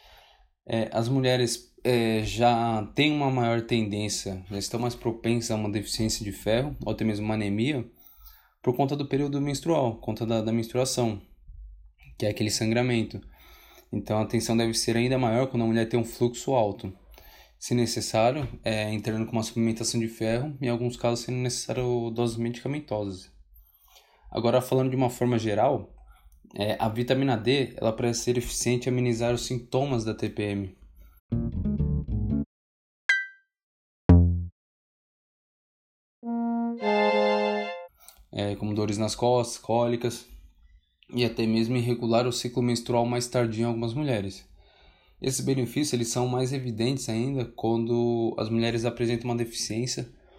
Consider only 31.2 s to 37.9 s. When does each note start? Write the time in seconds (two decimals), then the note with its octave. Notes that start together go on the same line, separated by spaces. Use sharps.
31.32 A1 D#2 A#2
31.52 E1 F#2
31.64 D2 G#3
31.78 D#1 C#2 D3 F#3
32.08 A#1 G#2
32.30 D2 A3 C#4
33.09 G6 B6
34.09 F2
36.25 A#3
36.82 G#3 C5 F5 A5
37.13 G#3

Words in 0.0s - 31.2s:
É, as mulheres é, já têm uma maior tendência, já estão mais propensas a uma deficiência de ferro, ou até mesmo uma anemia, por conta do período menstrual, conta da, da menstruação, que é aquele sangramento. Então, a atenção deve ser ainda maior quando a mulher tem um fluxo alto se necessário, é, entrando com uma suplementação de ferro, em alguns casos sendo necessário doses medicamentosas. Agora, falando de uma forma geral, é, a vitamina D ela parece ser eficiente em amenizar os sintomas da TPM,